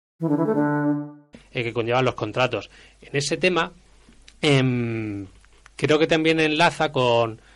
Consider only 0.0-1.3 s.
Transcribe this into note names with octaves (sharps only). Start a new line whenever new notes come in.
E3
D3
E3
A3
D3